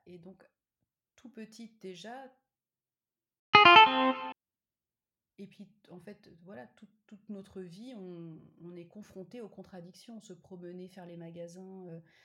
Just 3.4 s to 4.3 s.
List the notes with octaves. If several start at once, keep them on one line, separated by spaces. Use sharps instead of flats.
G#4
F4
A4
C4